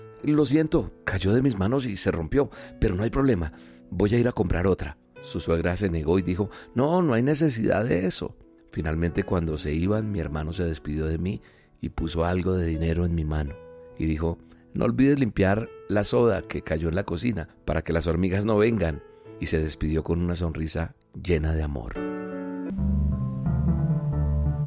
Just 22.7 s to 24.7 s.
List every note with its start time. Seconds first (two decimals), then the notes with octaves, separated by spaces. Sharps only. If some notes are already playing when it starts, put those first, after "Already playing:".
Already playing: G3
22.78 D2
23.12 C3
23.46 D2 F3
23.68 E3
23.79 D3
23.90 D3
24.12 D2 D3
24.46 D3